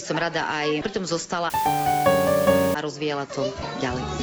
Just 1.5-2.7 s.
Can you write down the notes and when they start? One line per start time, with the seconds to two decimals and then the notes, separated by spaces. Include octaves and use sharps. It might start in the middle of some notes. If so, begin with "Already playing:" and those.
1.54 A5
1.65 D3 G5
1.86 F#5
2.06 F#2 C#5
2.27 D5
2.47 F#2 C#5